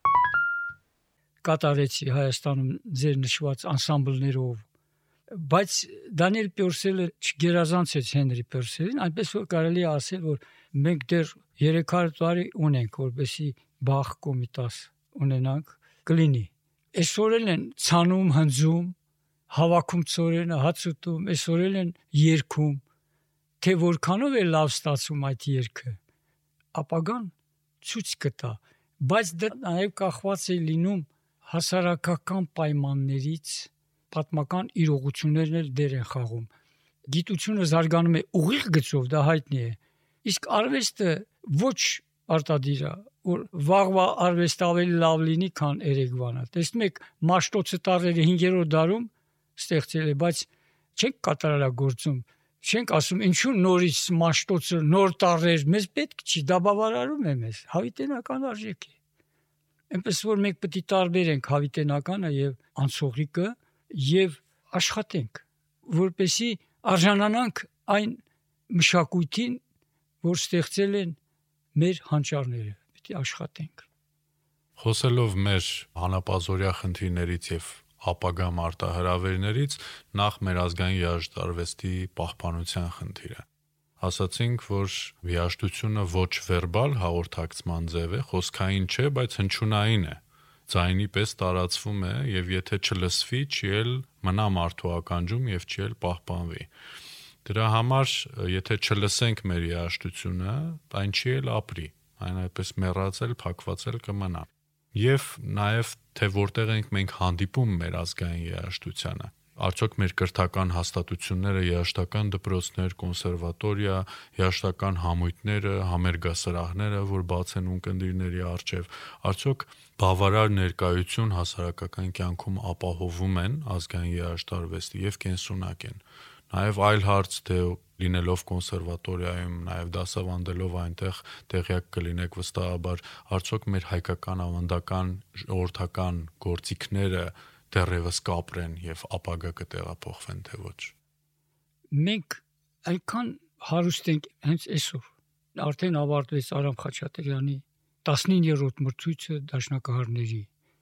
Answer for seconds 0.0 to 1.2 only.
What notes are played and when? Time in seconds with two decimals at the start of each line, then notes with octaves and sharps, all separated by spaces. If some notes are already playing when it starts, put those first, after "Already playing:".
0.05 C#6
0.15 B5
0.24 G#6
0.34 F6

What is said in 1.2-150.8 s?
կատարեցի Հայաստանում ձեր նշված անսամբլներով բայց Դանիել Պյորսելը չգերազանցեց Հենրի Պյորսելին, այնպես որ կարելի է ասել, որ մենք դեռ 300 տարի ունենք, որբեսի Բախ կոմիտաս ունենանք կլինի։ Այսօր են ցանում, հնձում, հավաքում ծորենը, հաց ուտում, այսօր են երգում, թե որքանով է լավ ստացում այդ երգը ապագան ցույց կտա բայց դա նաև կախված է լինում հասարակական պայմաններից, պատմական իրողություններն էլ դեր են խաղում։ Գիտությունը զարգանում է ուղիղ գծով, դա հայտնի է։ Իսկ արվեստը ոչ արտադիր է, որ վաղվա արվեստ ավելի լավ լինի, քան երեկվանը։ Տեսնում եք, Մաշտոցը տարերը 5-րդ դարում ստեղծել է, բայց չենք կատարելագործում չենք ասում ինչու նորից մաշտոցը նոր տարեր մեզ պետք չի դա բավարարում է մեզ հավիտենական արժեք է այնպես որ մենք պետք է տարբերենք հավիտենականը եւ անցողիկը եւ աշխատենք որպեսի արժանանանք այն մշակույթին որ ստեղծել են մեր հանճարները պետք է աշխատենք խոսելով մեր հանապազորյա խնդիրներից եւ ապագա մարտահրավերներից նախ մեր ազգային երաժշտարվեստի պահպանության խնդիրը։ Ասացինք, որ վիաշտությունը ոչ վերբալ հաղորդակցման ձև է, խոսքային չէ, բայց հնչյունային է ձայնի պես տարածվում է եւ եթե չլսվի, չի էլ մնա մարդու ականջում եւ չի էլ պահպանվի։ Դրա համար եթե չլսենք մեր երաշտությունը, այն չի էլ ապրի, այն այդպես մեռածել, փակվածել կմնա եւ նաեւ թե որտեղ ենք մենք հանդիպում մեր ազգային երաժշտությանը արդյոք մեր կրթական հաստատությունները, երաշտական դպրոցներ, կոնսերվատորիա, երաշտական համույթները, համերգասրահները, որ բաց են ունկնդիրների արչև, արդյոք բավարար ներկայություն հասարակական կյանքում ապահովում են ազգային երաշտարվեստի եւ կենսունակ են։ Նաև այլ հարց թե լինելով կոնսերվատորիայում, նաև դասավանդելով այնտեղ տեղյակ կլինեք վստահաբար, արդյոք մեր հայկական ավանդական ժողովրդական գործիքները դեռևս կապրեն եւ ապագա կտեղափոխվեն թե ոչ։ Մենք այնքան հարուստ ենք հենց այսօր։ Արդեն ավարտվեց Արամ Խաչատրյանի 19-րդ մրցույթը դաշնակահարների։